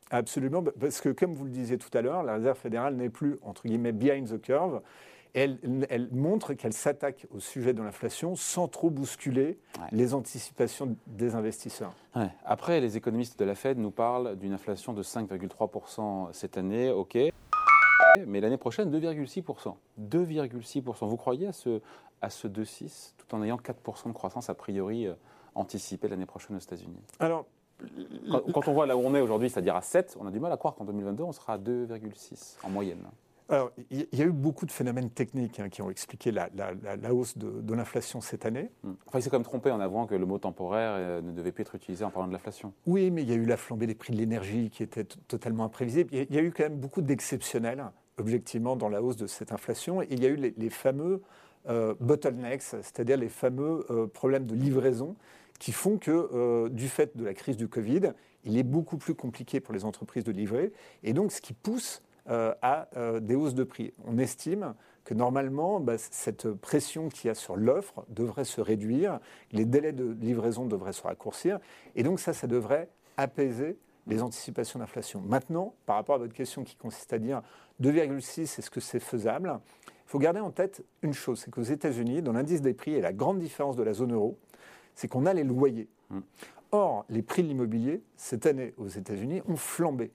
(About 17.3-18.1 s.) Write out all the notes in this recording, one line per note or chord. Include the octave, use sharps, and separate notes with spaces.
D#6
D6 E6 C#7
F#6
E5 F#5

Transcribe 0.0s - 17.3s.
Absolument, parce que comme vous le disiez tout à l'heure, la Réserve fédérale n'est plus, entre guillemets, behind the curve. Elle, elle, montre qu'elle s'attaque au sujet de l'inflation sans trop bousculer les anticipations des investisseurs. Après, les économistes de la Fed nous parlent d'une inflation de 5,3% cette année, ok,